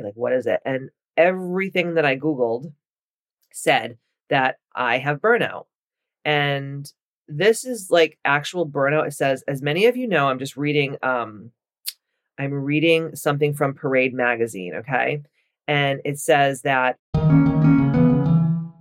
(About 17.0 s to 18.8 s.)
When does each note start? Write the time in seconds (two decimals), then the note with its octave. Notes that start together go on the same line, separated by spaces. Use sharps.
17.14 D#3
17.30 A#3 C#4
17.46 D#3
17.62 A#3 C#4
17.78 C#3
17.94 E3 B3
18.10 C#3
18.26 E3